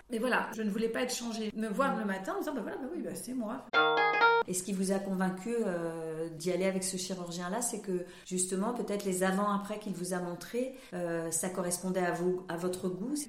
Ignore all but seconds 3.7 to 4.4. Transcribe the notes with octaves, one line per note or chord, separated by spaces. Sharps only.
D#3 A#3 F5
G#4
G#4
A#4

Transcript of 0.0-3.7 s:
Mais voilà, je ne voulais pas être changée. Me voir le matin en disant, bah voilà, bah oui, bah c'est moi.